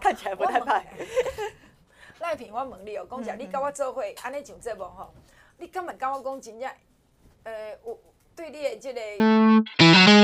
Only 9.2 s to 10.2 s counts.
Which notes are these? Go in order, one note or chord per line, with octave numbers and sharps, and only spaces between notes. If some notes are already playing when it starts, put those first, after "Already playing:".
Already playing: A3
E3
F#3
G#3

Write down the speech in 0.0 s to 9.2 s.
看起来不太派。赖平，我问你哦，讲实，你甲我做伙安尼上节目吼，你敢会感觉讲真正，呃，有对你的这个